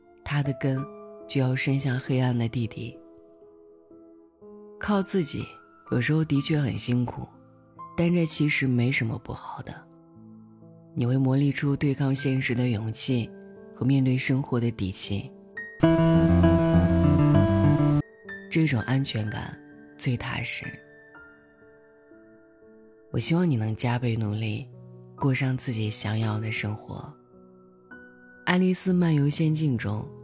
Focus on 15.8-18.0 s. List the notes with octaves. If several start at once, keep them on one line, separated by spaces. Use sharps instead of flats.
E3 E4
E3
F2
F2
E3 E4
E3
F2
F2
D3
D3
G2 E4
G2
D3
D3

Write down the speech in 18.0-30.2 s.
这种安全感最踏实。我希望你能加倍努力，过上自己想要的生活。《爱丽丝漫游仙境》中，